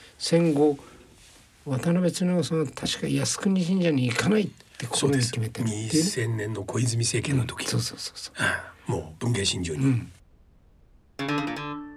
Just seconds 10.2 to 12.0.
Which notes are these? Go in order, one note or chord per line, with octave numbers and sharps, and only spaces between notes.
C#3
D3
C#3
A#2
D3